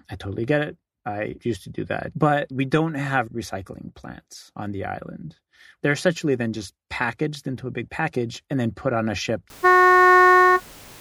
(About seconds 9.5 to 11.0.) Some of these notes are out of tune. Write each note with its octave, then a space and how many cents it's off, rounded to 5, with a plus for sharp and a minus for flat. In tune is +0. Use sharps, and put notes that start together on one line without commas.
F#4 -25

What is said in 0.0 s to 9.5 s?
I totally get it. I used to do that. But we don't have recycling plants on the island. They're essentially then just packaged into a big package and then put on a ship